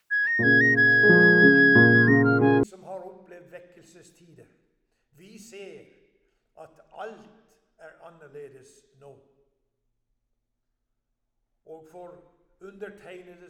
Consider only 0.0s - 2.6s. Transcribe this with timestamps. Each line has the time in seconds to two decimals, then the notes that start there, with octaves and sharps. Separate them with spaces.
0.11 G#6
0.27 A#6
0.39 A#2
0.43 C#3 G#6
0.61 A#6
0.77 G#6
1.03 G#3
1.09 F3
1.42 C#3
1.75 A#2
2.08 C#3 A#6
2.24 F6
2.41 C#3 G#5